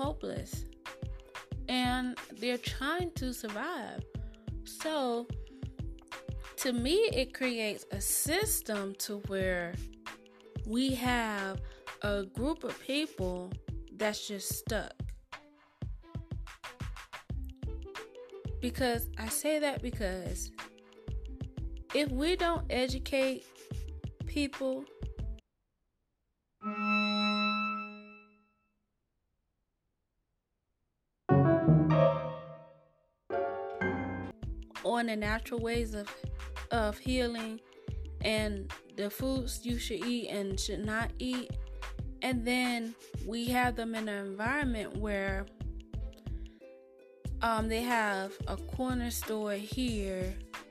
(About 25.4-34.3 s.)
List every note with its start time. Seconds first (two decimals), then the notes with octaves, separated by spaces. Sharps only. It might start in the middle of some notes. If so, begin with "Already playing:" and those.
26.64 G#3 E6
31.29 F#2 C#3 F#4
31.45 E4
31.68 D#2 D#3
31.90 C5 C#5 D#5 E5 A#5 D6
33.30 G4 A4 C#5 F5 G5
33.81 B1 F#2 C4 G6 C7